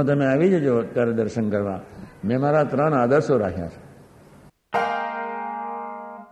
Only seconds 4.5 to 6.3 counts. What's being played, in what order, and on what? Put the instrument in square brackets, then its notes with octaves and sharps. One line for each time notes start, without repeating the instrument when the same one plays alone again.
[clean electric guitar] G#3 A#3 [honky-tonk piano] A#4 F5 G5